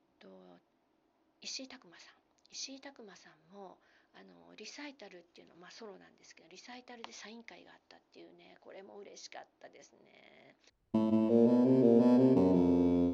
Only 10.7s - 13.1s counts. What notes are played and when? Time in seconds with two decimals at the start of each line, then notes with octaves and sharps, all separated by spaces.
10.94 A2
11.12 A2
11.30 A#2
11.47 B2
11.65 C3
11.82 A#2
12.00 B2
12.18 C3
12.36 F#2
12.53 F2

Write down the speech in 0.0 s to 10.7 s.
と石井拓磨さん。石井拓磨さんもあのリサイタルっていうのまあソロなんですけどリサイタルでサイン会があったっていうねこれも嬉しかったですね。